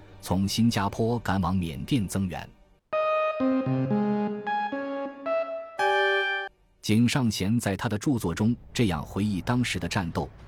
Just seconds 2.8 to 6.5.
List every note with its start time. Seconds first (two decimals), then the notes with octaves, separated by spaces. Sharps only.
2.93 D#5
3.40 C4
3.66 C3
3.90 G#3
4.47 G#5
4.72 C#4
5.26 E5
5.79 G4 D5 G5 G#5